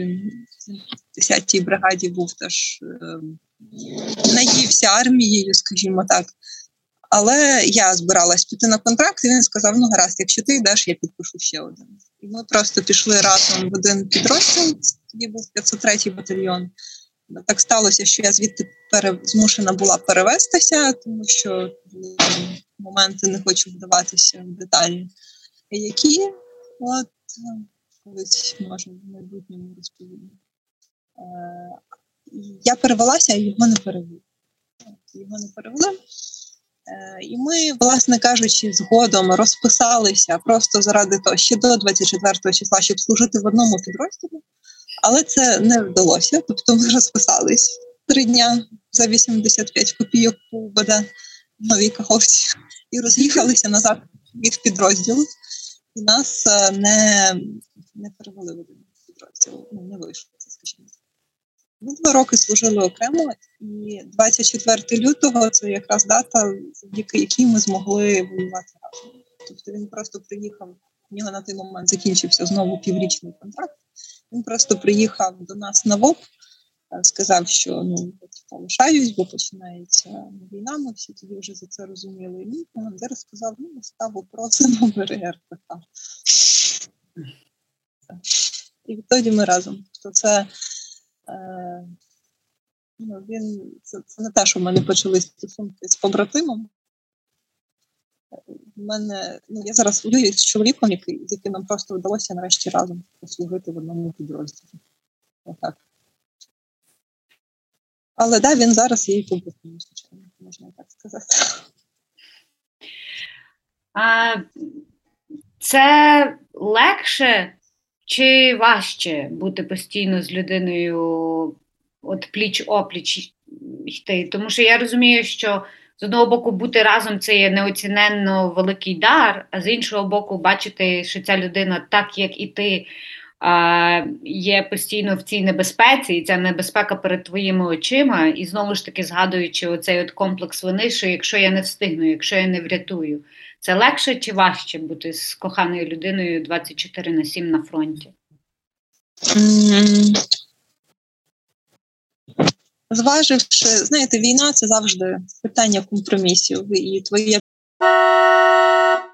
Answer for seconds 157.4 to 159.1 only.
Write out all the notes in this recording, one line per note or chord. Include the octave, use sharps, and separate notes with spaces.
F#4 E5 A#5 F#6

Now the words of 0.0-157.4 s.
він в 10-й бригаді був теж е, наївся армією, скажімо так. Але я збиралась піти на контракт, і він сказав: ну гаразд, якщо ти йдеш, я підпишу ще один. І ми просто пішли разом в один підрозділ. Тоді був 503-й батальйон. Так сталося, що я звідти пере... змушена була перевестися, тому що моменти не хочу вдаватися в деталі, які от колись може в майбутньому розповім. Е, я перевелася, а його не перевели. Його не перевели. Е, і ми, власне кажучи, згодом розписалися просто заради того, ще до 24 числа, щоб служити в одному підрозділі, але це не вдалося. Тобто ми розписались три дня за 85 копійок по УБД новій каховці і роз'їхалися назад від підрозділу, і нас е, не не перевели в один підрозділ. Ну, не вийшло це, скажімо. Ми два роки служили окремо, і 24 лютого це якраз дата, завдяки якій ми змогли воювати разом. Тобто він просто приїхав, у нього на той момент закінчився знову піврічний контракт. Він просто приїхав до нас на ВОП, е, сказав, що ну лишаюсь, бо починається війна. Ми всі тоді вже за це розуміли. І командир сказав: ну, ставу просимо бери РПК. І відтоді ми разом. Тобто це ну, він, це, це не те, що в мене почали стосунки з побратимом. У мене, ну, Я зараз воюю з чоловіком, який, з яким нам просто вдалося нарешті разом послужити в одному підрозділі. Отак. Але да, він зараз є і побратимом, звичайно, можна так сказати. А, Це легше чи важче бути постійно з людиною от пліч опліч йти? Тому що я розумію, що з одного боку бути разом це є неоціненно великий дар, а з іншого боку, бачити, що ця людина, так як і ти, є постійно в цій небезпеці, і ця небезпека перед твоїми очима, і знову ж таки згадуючи оцей от комплекс вини, що якщо я не встигну, якщо я не врятую. Це легше чи важче бути з коханою людиною 24 на 7 на фронті? Зваживши, знаєте, війна це завжди питання компромісів. І твоє